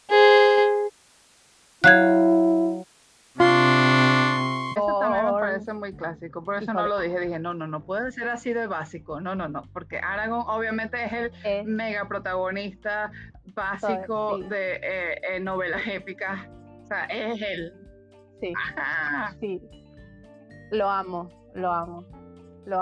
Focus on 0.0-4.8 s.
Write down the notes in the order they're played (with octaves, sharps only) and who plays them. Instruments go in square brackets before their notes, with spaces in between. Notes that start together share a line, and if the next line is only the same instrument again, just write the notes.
[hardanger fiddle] G#4 C5
[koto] F#3 F5 [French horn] E4 [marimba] F#6 G#6
[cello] C3 [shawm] D4 [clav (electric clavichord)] F4 [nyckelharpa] C6 C#6